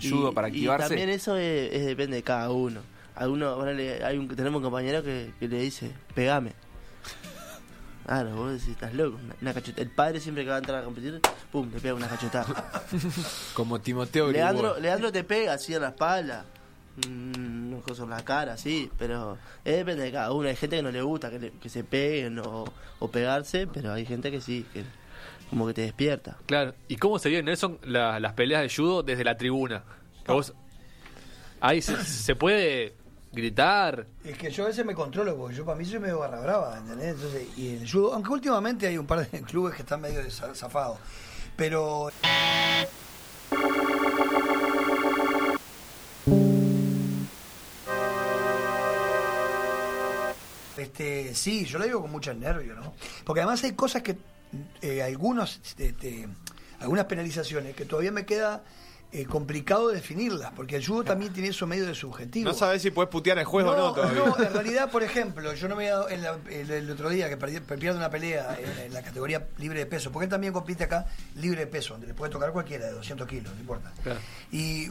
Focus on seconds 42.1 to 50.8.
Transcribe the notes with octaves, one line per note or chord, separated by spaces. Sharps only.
E3 C#4
C#4 D4 G4 A4 F5 C#6
C#3 G3
B2 G3 G4 C5 D#5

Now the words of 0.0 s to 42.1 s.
judo Y- para Y activarse? también eso es, es depende de cada uno. Alguno, ponele, hay un, tenemos un compañero que, que le dice, pegame. Claro, vos decís, estás loco. Una, una. El padre siempre que va a entrar a competir, pum, le pega una cachetada. Como Timoteo Leandro. Leandro te pega así en la espalda. Mm, unos cosas en la cara, sí, pero es depende de cada uno. Hay gente que no le gusta que, le- que se peguen o, o pegarse, pero hay gente que sí, que como que te despierta. Claro. ¿Y cómo se viven, Nelson, la- las peleas de judo desde la tribuna? Vos- ahí se, se puede gritar. Es que yo a veces me controlo, porque yo para mí soy medio barra brava, ¿entendés? Entonces, y el judo, aunque últimamente hay un par de clubes que están medio zafados. Pero